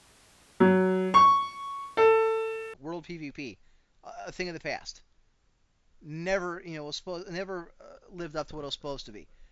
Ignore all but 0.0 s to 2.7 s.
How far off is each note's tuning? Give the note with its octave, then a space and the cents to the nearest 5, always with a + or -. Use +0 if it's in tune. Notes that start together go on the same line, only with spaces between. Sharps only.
F#3 +15
C#6 +0
A4 +20